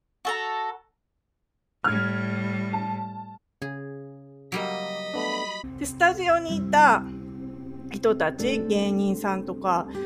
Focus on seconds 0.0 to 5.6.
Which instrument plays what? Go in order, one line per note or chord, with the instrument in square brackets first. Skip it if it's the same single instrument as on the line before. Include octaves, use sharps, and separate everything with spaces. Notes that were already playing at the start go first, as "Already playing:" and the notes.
[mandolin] F#4 A4 A#5
[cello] A2 G3 [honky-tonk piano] F6 G#6
[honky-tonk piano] A5
[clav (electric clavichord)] C#3 [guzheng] G#4
[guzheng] F#3 G3 A#3 [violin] D#5 B6
[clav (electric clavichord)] A3 B3 D4 [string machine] B5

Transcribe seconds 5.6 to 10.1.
で、スタジオにいた人たち、芸人さんとか、